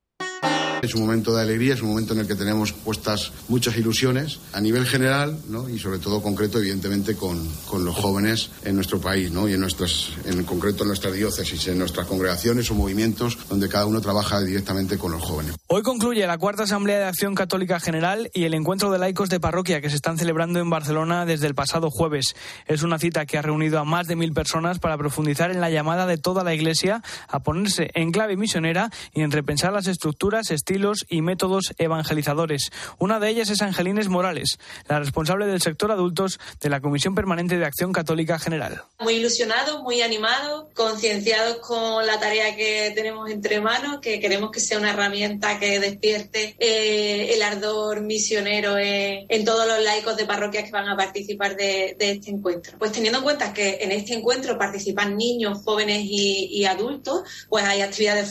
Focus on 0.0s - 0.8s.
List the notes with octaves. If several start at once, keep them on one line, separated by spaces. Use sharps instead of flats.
F#4
D#2 C4 D4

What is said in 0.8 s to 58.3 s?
es un momento de alegría, es un momento en el que tenemos puestas muchas ilusiones a nivel general ¿no? y sobre todo concreto, evidentemente, con, con los jóvenes en nuestro país ¿no? y en, nuestras, en concreto en nuestras diócesis, en nuestras congregaciones o movimientos donde cada uno trabaja directamente con los jóvenes. Hoy concluye la cuarta Asamblea de Acción Católica General y el encuentro de laicos de parroquia que se están celebrando en Barcelona desde el pasado jueves. Es una cita que ha reunido a más de mil personas para profundizar en la llamada de toda la Iglesia a ponerse en clave misionera y en repensar las estructuras, estilos y métodos evangelizadores. Una de ellas es Angelines Morales, la responsable del sector adultos de la Comisión Permanente de Acción Católica General. Muy ilusionado, muy animado, concienciados con la tarea que tenemos entre manos, que queremos que sea una herramienta que despierte eh, el ardor misionero en, en, todos los laicos de parroquias que van a participar de, de, este encuentro. Pues teniendo en cuenta que en este encuentro participan niños, jóvenes y, y adultos, pues hay actividades